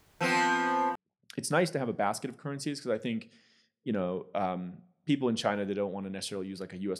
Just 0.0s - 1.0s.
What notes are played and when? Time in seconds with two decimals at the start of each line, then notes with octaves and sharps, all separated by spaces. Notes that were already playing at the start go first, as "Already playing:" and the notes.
0.21 F3 B3 C4